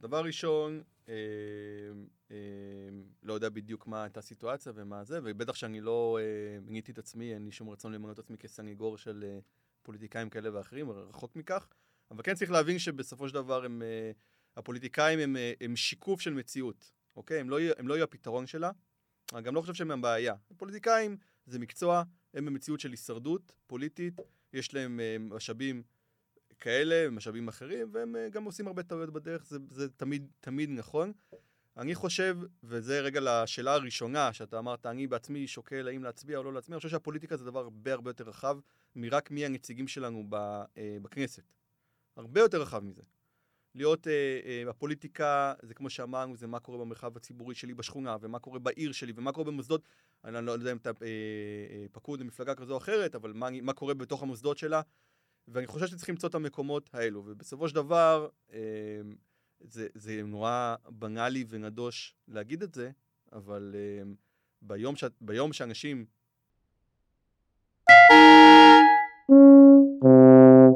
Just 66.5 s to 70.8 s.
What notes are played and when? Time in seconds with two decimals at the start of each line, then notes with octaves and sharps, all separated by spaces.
67.89 F5 B6
68.10 D#4 A#4 G#5
69.30 C#4
70.04 C3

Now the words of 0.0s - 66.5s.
דבר ראשון, אה, אה, לא יודע בדיוק מה הייתה הסיטואציה ומה זה, ובטח שאני לא אה, מיניתי את עצמי, אין לי שום רצון למנות את עצמי כסניגור של אה, פוליטיקאים כאלה ואחרים, רחוק מכך. אבל כן צריך להבין שבסופו של דבר הם, אה, הפוליטיקאים הם, אה, הם שיקוף של מציאות, אוקיי? הם לא, הם לא יהיו הפתרון שלה. אני גם לא חושב שהם הבעיה. פוליטיקאים זה מקצוע, הם במציאות של הישרדות פוליטית, יש להם uh, משאבים כאלה, משאבים אחרים, והם uh, גם עושים הרבה טעויות בדרך, זה, זה תמיד, תמיד נכון. אני חושב, וזה רגע לשאלה הראשונה, שאתה אמרת, אני בעצמי שוקל האם להצביע או לא להצביע, אני חושב שהפוליטיקה זה דבר הרבה הרבה יותר רחב מרק מי הנציגים שלנו uh, בכנסת. הרבה יותר רחב מזה. להיות אה, אה, בפוליטיקה, זה כמו שאמרנו, זה מה קורה במרחב הציבורי שלי בשכונה, ומה קורה בעיר שלי, ומה קורה במוסדות, אני לא יודע אם אתה אה, אה, פקוד במפלגה כזו או אחרת, אבל מה, מה קורה בתוך המוסדות שלה, ואני חושב שצריכים למצוא את המקומות האלו, ובסופו של דבר, אה, זה, זה נורא בנאלי ונדוש להגיד את זה, אבל אה, ביום, ש, ביום שאנשים